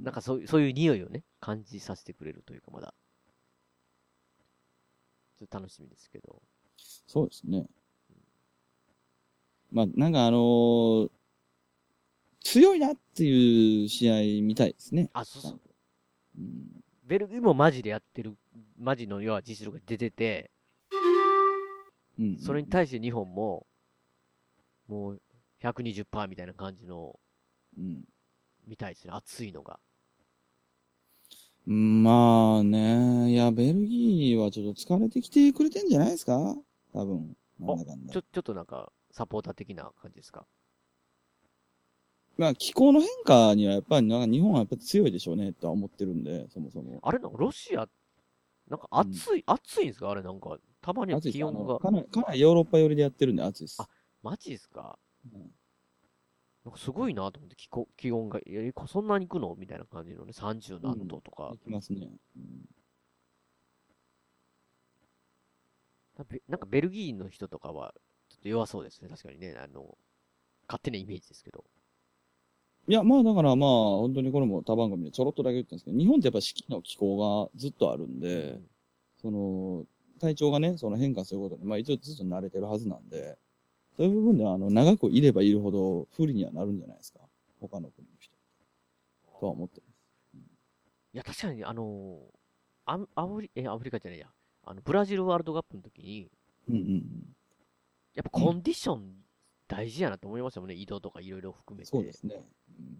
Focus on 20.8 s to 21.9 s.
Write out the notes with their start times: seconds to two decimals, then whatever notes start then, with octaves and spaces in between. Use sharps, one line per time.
20.92 G4
21.02 F4
21.13 G4